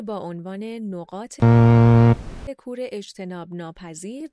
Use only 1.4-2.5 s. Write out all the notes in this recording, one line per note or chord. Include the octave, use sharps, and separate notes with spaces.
A#2